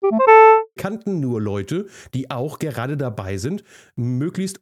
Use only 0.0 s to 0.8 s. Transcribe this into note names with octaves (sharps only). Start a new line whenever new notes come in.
G4
A3
C5
A4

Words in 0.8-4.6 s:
kannten nur Leute, die auch gerade dabei sind, möglichst